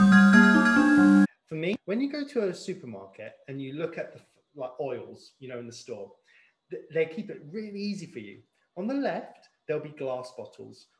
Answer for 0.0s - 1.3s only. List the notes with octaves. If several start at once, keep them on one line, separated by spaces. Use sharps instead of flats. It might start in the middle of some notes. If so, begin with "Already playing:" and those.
Already playing: G3 D#6 G6
G3 F6 G#6
A#3 F6 G#6
F6 G#6
D#4
F6 G#6
D4
G3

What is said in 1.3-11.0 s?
For me, when you go to a supermarket and you look at the like oils, you know, in the store, they keep it really easy for you. On the left, there'll be glass bottles.